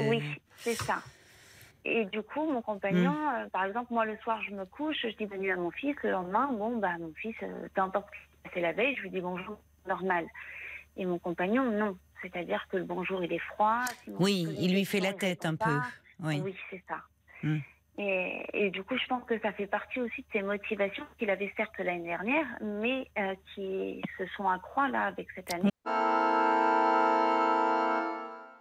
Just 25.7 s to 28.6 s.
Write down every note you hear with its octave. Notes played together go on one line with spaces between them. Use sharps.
A#3 C4 E4 A4 F6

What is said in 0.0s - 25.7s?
Oui, c'est ça. Et du coup, mon compagnon, Mm. euh, par exemple, moi le soir, je me couche, je dis bonne nuit à mon fils. Le lendemain, bon, bah mon fils, euh, peu importe ce qui s'est passé la veille, je lui dis bonjour, normal. Et mon compagnon, non. C'est-à-dire que le bonjour, il est froid. Si Oui, il lui fait la tête un peu. Oui. Oui, c'est ça. Mm. Et, et du coup, je pense que ça fait partie aussi de ses motivations qu'il avait certes l'année dernière, mais euh, qui se sont accroît là avec cette année.